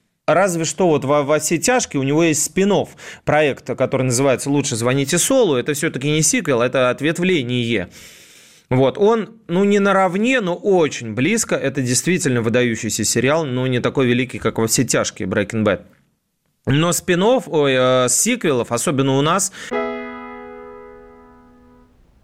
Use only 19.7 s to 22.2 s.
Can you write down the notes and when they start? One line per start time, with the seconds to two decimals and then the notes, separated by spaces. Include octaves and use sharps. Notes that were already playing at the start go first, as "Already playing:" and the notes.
19.71 B3 G#4 E5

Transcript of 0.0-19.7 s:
Разве что вот во, во все тяжкие у него есть спин проект, который называется «Лучше звоните Солу». Это все-таки не сиквел, это ответвление. Вот, он, ну, не наравне, но очень близко. Это действительно выдающийся сериал, но не такой великий, как во все тяжкие Breaking Bad. Но спин ой, э, сиквелов, особенно у нас,